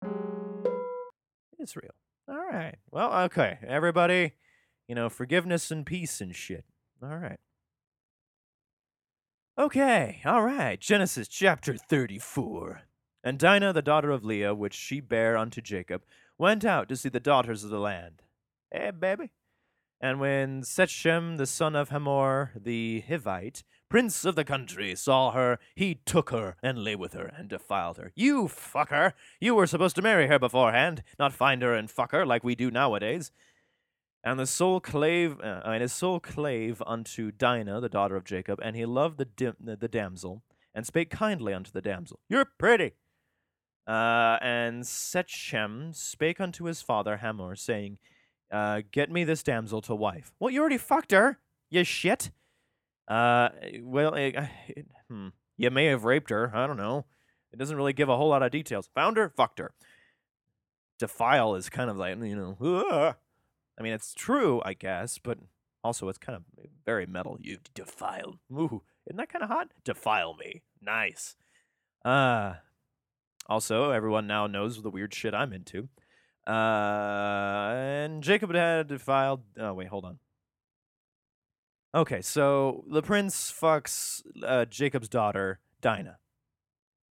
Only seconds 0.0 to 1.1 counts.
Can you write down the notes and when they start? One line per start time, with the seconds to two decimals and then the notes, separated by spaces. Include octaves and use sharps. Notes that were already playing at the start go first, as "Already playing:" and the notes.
0.02 F#3 G#3 G4
0.65 B4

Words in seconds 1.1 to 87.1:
Israel. All right. Well, okay, everybody. You know, forgiveness and peace and shit. All right. Okay, all right. Genesis chapter 34. And Dinah, the daughter of Leah, which she bare unto Jacob, went out to see the daughters of the land. Eh, baby? And when Sechem, the son of Hamor, the Hivite, prince of the country, saw her, he took her and lay with her and defiled her. You fucker! You were supposed to marry her beforehand, not find her and fuck her like we do nowadays. And the soul clave, uh, and his soul clave unto Dinah, the daughter of Jacob, and he loved the, dim, the damsel, and spake kindly unto the damsel. You're pretty. Uh, and Sechem spake unto his father Hamor, saying, uh, Get me this damsel to wife. Well, you already fucked her, you shit. Uh, well, it, it, hmm. you may have raped her. I don't know. It doesn't really give a whole lot of details. Found her, fucked her. Defile is kind of like, you know, Ugh. I mean, it's true, I guess, but also it's kind of very metal. You defile. Ooh, isn't that kind of hot? Defile me. Nice. Uh, also, everyone now knows the weird shit I'm into. Uh, and Jacob had defiled. Oh, wait, hold on. Okay, so the prince fucks uh, Jacob's daughter, Dinah,